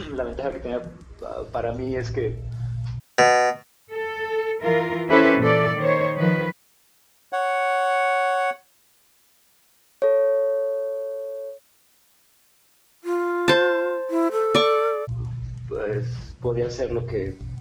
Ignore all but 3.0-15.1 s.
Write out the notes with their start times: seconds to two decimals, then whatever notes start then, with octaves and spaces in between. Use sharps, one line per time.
3.19 B2
3.92 A4
4.62 E3 F4 A#4
5.09 C#4 E4 G4 A4 B4 C5
5.39 A#2 E3 A4 D5
5.77 D#3 C5 C#5
6.18 D#3 F3 B4
7.33 C#5 F#5
10.02 A4 C#5
13.04 F4
13.48 C5 A5
14.10 E4
14.32 A4
14.55 D5 C#6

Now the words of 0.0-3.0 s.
la ventaja que tenía para mí es que